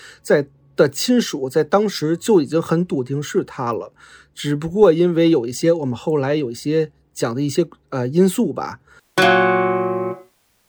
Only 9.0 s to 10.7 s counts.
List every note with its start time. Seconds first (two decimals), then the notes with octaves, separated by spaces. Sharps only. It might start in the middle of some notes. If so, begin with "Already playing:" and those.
9.18 A#2 F#3